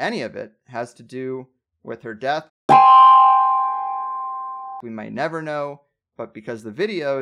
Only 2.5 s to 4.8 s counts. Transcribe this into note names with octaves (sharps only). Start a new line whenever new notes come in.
G5 G#5 C6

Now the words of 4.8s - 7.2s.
We may never know. But because the video